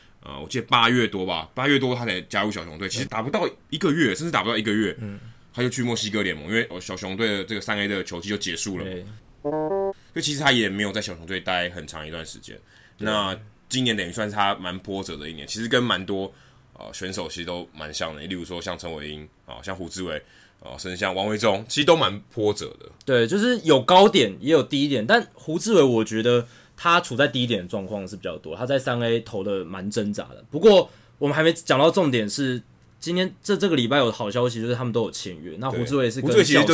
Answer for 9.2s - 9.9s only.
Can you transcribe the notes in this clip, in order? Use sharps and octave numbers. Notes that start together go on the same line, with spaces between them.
D3
D#3
G3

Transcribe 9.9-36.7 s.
所以其实他也没有在小熊队待很长一段时间。那今年等于算是他蛮波折的一年，其实跟蛮多呃选手其实都蛮像的，例如说像陈伟英啊，像胡志伟啊，甚至像王维忠，其实都蛮波折的。对，就是有高点也有低点，但胡志伟我觉得。他处在低点的状况是比较多，他在三 A 投的蛮挣扎的。不过我们还没讲到重点是，今天这这个礼拜有好消息，就是他们都有签约。那胡志伟是跟